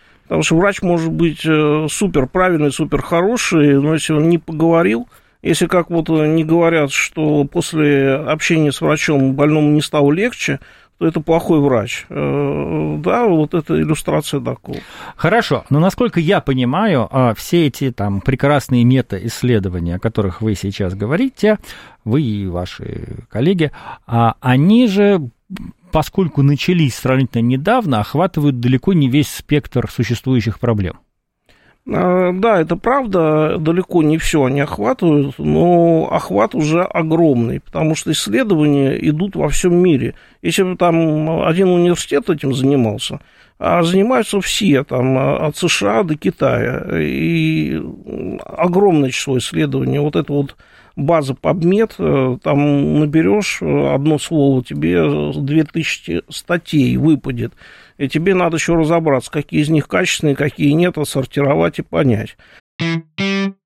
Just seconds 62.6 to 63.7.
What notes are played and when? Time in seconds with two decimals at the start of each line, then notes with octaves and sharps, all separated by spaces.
62.81 E3
63.20 G3